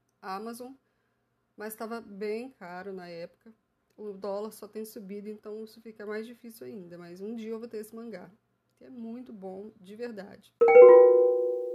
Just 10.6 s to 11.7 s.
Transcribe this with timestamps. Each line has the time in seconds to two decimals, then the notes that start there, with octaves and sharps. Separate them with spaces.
10.61 A#4
10.68 G5
10.75 B4
10.82 F#4
10.89 F4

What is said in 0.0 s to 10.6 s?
Amazon, mas estava bem caro na época. O dólar só tem subido, então isso fica mais difícil ainda. Mas um dia eu vou ter esse mangá, que é muito bom, de verdade.